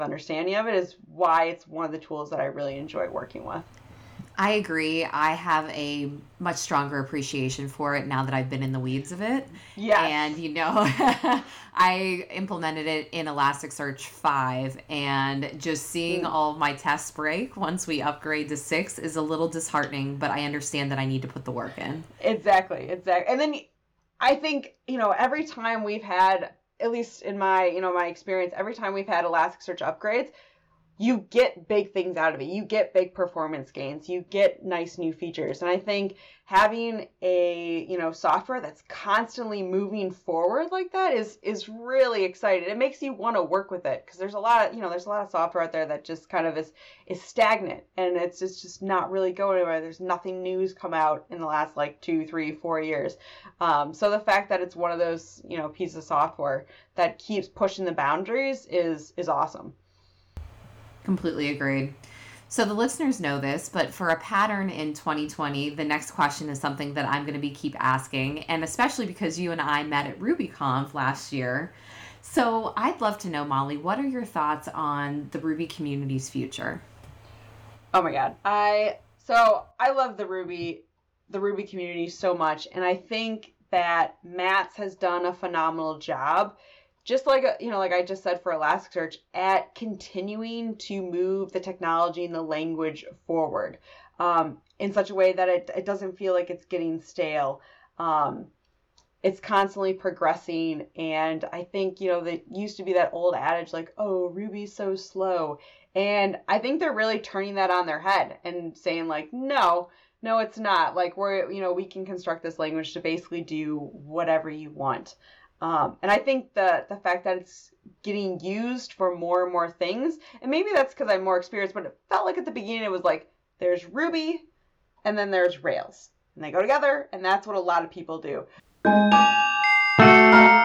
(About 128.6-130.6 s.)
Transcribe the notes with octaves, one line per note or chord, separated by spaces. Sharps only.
G#3 G#5 G6
G#5 D6 F7
C7
A3 F#4 E6 C#7
F5 A#5 F6 C#7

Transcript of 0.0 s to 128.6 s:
understanding of it is why it's one of the tools that I really enjoy working with. I agree. I have a much stronger appreciation for it now that I've been in the weeds of it. Yeah. And, you know, I implemented it in Elasticsearch 5, and just seeing mm. all of my tests break once we upgrade to 6 is a little disheartening, but I understand that I need to put the work in. Exactly. Exactly. And then I think, you know, every time we've had, at least in my, you know, my experience, every time we've had Elasticsearch upgrades, you get big things out of it. You get big performance gains. You get nice new features. And I think having a, you know, software that's constantly moving forward like that is is really exciting. It makes you want to work with it because there's a lot of, you know, there's a lot of software out there that just kind of is is stagnant and it's just, just not really going anywhere. There's nothing new's come out in the last like two, three, four years. Um, so the fact that it's one of those, you know, pieces of software that keeps pushing the boundaries is is awesome. Completely agreed. So the listeners know this, but for a pattern in 2020, the next question is something that I'm going to be keep asking, and especially because you and I met at RubyConf last year. So I'd love to know, Molly, what are your thoughts on the Ruby community's future? Oh my god. I so I love the Ruby the Ruby community so much and I think that Matz has done a phenomenal job just like you know like i just said for elasticsearch at continuing to move the technology and the language forward um, in such a way that it, it doesn't feel like it's getting stale. Um, it's constantly progressing and i think you know that used to be that old adage like oh ruby's so slow. And i think they're really turning that on their head and saying like no no it's not. Like we're you know we can construct this language to basically do whatever you want um, and I think the the fact that it's getting used for more and more things. And maybe that's because I'm more experienced, but it felt like at the beginning it was like there's Ruby and then there's Rails. And they go together, and that's what a lot of people do.